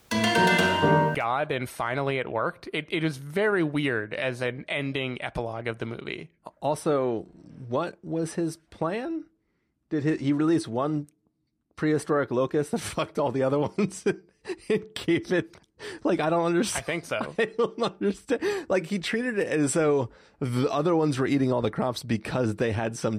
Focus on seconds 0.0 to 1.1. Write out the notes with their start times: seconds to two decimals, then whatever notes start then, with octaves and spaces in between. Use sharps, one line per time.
0.11 A2 E4
0.24 F4
0.35 F#3 A#3 D#4
0.47 D4
0.58 F#2 D#4
0.82 D#3 G3 A#3 D4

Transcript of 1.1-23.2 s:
God and finally it worked. It it is very weird as an ending epilogue of the movie. Also, what was his plan? Did he, he release one prehistoric locust that fucked all the other ones and keep it Like I don't understand. I think so. I don't understand. Like he treated it as though the other ones were eating all the crops because they had some